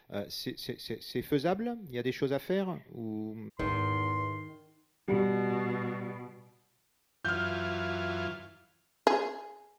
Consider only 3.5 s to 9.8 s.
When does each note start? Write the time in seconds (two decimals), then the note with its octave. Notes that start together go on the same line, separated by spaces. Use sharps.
3.59 E2 G#2 D#3 G#3 C6
5.08 B2 G3
7.25 F#2 E3 F4 F6 G6
9.07 G#4